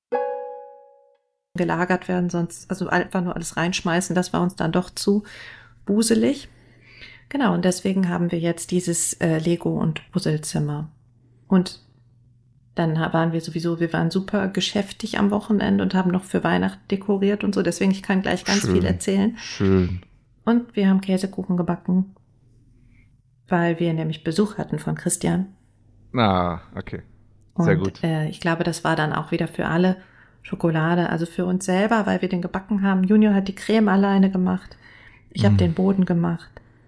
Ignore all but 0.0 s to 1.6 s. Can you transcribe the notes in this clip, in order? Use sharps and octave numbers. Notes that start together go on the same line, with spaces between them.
B4 C#5 G#5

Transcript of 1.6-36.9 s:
gelagert werden, sonst, also einfach nur alles reinschmeißen, das war uns dann doch zu buselig. Genau, und deswegen haben wir jetzt dieses äh, Lego- und Puzzlezimmer. Und dann waren wir sowieso, wir waren super geschäftig am Wochenende und haben noch für Weihnachten dekoriert und so. Deswegen, ich kann gleich ganz Schön. viel erzählen. Schön. Und wir haben Käsekuchen gebacken, weil wir nämlich Besuch hatten von Christian. Ah, okay. Sehr und, gut. Äh, ich glaube, das war dann auch wieder für alle Schokolade, also für uns selber, weil wir den gebacken haben. Junior hat die Creme alleine gemacht. Ich habe Mhm. den Boden gemacht.